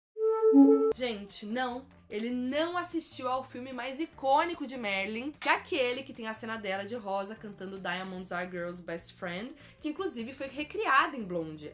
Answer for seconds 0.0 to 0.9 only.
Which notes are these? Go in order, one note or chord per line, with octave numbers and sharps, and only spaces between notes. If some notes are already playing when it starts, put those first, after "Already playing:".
A4
C#4
A4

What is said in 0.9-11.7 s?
Gente, não ele não assistiu ao filme mais icônico de Marilyn, que é aquele que tem a cena dela de rosa cantando Diamonds Are Girls Best Friend, que inclusive foi recriada em Blonde.